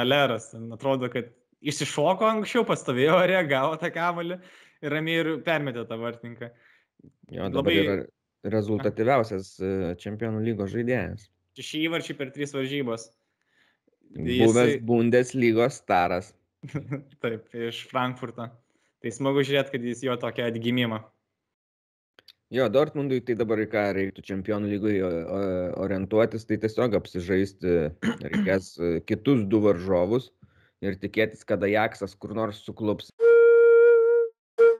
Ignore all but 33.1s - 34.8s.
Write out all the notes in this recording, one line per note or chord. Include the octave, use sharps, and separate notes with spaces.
A#4
A#4